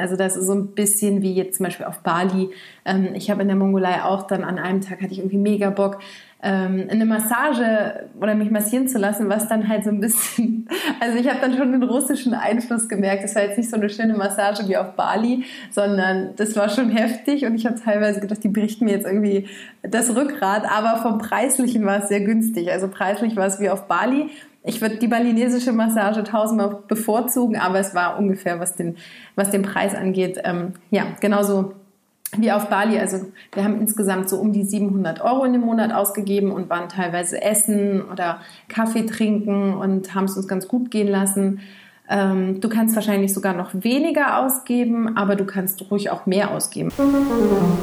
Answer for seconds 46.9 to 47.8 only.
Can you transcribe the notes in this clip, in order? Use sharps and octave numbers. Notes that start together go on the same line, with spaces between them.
C#4
C#4
A#3
G#3
G3
F3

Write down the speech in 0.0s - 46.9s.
Also das ist so ein bisschen wie jetzt zum Beispiel auf Bali. Ähm, ich habe in der Mongolei auch dann an einem Tag hatte ich irgendwie mega Bock, ähm, eine Massage oder mich massieren zu lassen, was dann halt so ein bisschen, also ich habe dann schon den russischen Einfluss gemerkt. Das war jetzt nicht so eine schöne Massage wie auf Bali, sondern das war schon heftig und ich habe teilweise gedacht, die bricht mir jetzt irgendwie das Rückgrat, aber vom Preislichen war es sehr günstig. Also preislich war es wie auf Bali ich würde die balinesische Massage tausendmal bevorzugen, aber es war ungefähr, was den, was den Preis angeht, ähm, ja, genauso wie auf Bali. Also wir haben insgesamt so um die 700 Euro in dem Monat ausgegeben und waren teilweise essen oder Kaffee trinken und haben es uns ganz gut gehen lassen. Ähm, du kannst wahrscheinlich sogar noch weniger ausgeben, aber du kannst ruhig auch mehr ausgeben.